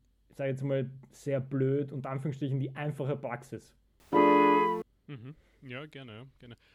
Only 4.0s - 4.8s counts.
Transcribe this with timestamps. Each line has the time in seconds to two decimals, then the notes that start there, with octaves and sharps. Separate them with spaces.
4.13 F3 A3 D4 G#4 B5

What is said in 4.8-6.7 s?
Mhm. Ja, gerne, gerne.